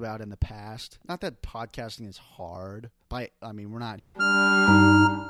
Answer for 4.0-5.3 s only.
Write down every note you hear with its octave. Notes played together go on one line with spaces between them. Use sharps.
G3 D4 F6
G2 D#4